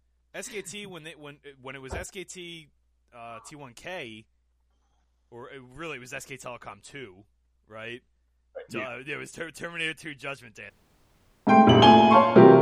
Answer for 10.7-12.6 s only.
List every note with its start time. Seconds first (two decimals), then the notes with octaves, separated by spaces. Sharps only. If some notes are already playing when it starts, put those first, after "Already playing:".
11.47 G#2 A3 G5 C6
11.67 D#1 A1 C#3 E4 F#7
11.82 A#2 A3 G#5 G7
12.11 C#5 F5 A5 C6 C#6
12.35 C3 E3 F#3 F4 G4 A#4